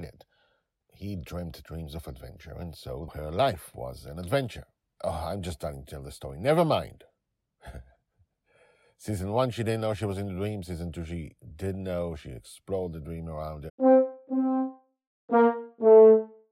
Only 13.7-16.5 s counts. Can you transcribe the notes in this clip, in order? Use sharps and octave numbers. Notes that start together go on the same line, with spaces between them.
C4
C4
A#3
A3